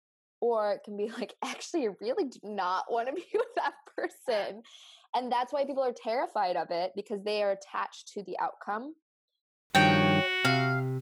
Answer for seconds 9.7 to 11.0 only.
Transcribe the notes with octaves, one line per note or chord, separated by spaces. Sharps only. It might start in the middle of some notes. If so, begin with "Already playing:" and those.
G2 D#3 F3 F#4 C#5 G5
C3 F5